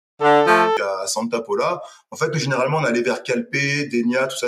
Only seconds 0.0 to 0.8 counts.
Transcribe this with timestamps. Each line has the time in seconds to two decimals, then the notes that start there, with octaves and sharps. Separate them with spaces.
0.20 D3 A4
0.44 F3 A3